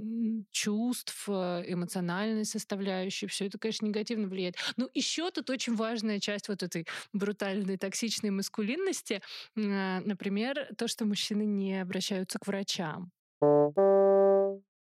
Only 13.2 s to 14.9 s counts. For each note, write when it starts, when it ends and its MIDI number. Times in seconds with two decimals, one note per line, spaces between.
13.42 13.64 50
13.77 14.53 55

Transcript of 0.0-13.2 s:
чувств, э, эмоциональной составляющей, все это, конечно, негативно влияет. Но еще тут очень важная часть вот этой брутальной, токсичной маскулинности, а, например, то, что мужчины не обращаются к врачам.